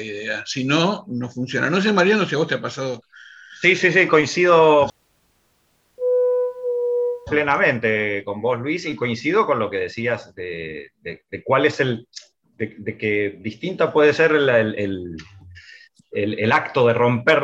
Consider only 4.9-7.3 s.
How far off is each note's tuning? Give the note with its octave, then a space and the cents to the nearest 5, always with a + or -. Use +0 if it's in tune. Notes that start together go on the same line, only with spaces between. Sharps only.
B4 +10
B4 -30